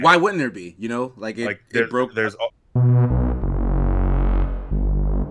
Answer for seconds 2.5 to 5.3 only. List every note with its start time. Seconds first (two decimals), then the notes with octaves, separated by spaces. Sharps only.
2.75 B2
3.10 B1
3.42 F#1
4.71 G1